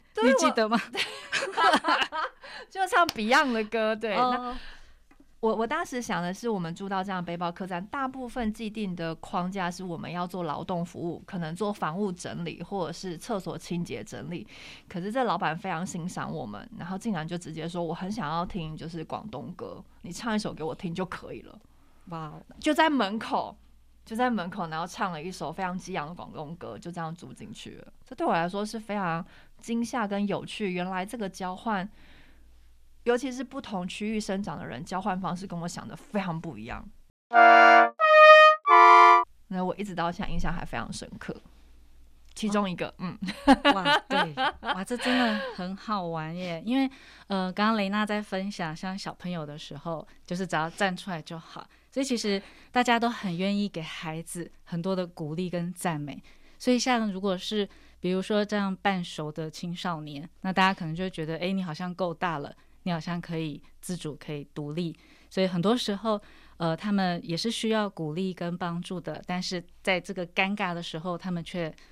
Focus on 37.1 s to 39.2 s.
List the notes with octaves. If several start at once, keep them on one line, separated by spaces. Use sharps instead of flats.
A#3 E4 D5 F5 F#5
D#5
F4 A4 B5 C6 D6